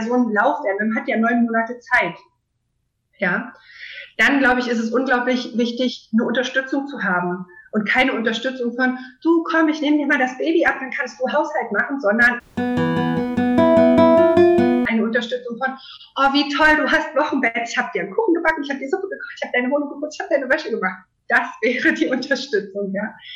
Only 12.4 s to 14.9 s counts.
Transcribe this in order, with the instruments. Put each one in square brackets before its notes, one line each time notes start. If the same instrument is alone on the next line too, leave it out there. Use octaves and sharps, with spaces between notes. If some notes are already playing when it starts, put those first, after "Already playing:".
[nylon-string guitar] B3
E3
B3
B3
B3
E4
B3
E4
F4
F4
B3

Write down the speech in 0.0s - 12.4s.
so ein Lauf werden. Man hat ja neun Monate Zeit. Ja. Dann, glaube ich, ist es unglaublich wichtig, eine Unterstützung zu haben und keine Unterstützung von, du komm, ich nehme dir mal das Baby ab, dann kannst du Haushalt machen, sondern